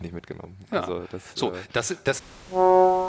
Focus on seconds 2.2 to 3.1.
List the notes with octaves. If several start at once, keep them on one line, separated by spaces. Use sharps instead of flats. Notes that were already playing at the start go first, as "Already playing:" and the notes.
F#3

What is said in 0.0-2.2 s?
nicht mitgenommen? Ja. Also das, so, äh, das, das